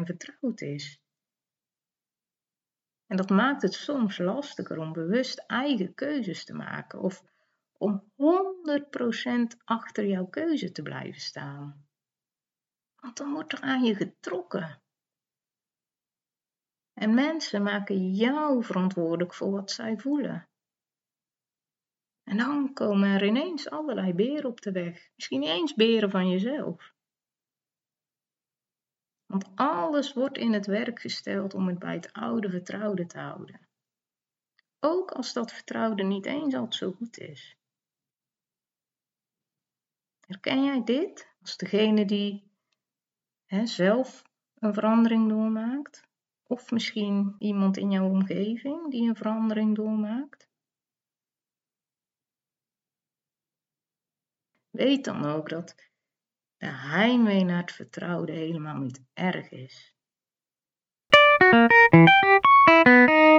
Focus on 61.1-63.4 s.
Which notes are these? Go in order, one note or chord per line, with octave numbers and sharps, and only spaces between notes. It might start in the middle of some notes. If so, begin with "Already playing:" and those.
D5
F#4
A#3
A#4
E3
G5
G4
C#6
E4
B3
D#4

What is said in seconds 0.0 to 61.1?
vertrouwd is. En dat maakt het soms lastiger om bewust eigen keuzes te maken of om 100% achter jouw keuze te blijven staan. Want dan wordt er aan je getrokken. En mensen maken jou verantwoordelijk voor wat zij voelen. En dan komen er ineens allerlei beren op de weg. Misschien eens beren van jezelf. Want alles wordt in het werk gesteld om het bij het oude vertrouwde te houden. Ook als dat vertrouwde niet eens altijd zo goed is. Herken jij dit als degene die hè, zelf een verandering doormaakt? Of misschien iemand in jouw omgeving die een verandering doormaakt? Weet dan ook dat de heimwee naar het vertrouwde helemaal niet erg is.